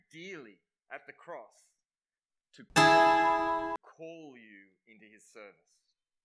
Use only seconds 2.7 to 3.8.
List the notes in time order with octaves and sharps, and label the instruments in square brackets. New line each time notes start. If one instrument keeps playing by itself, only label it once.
[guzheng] E4 G#4 A5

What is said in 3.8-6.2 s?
call you into his service.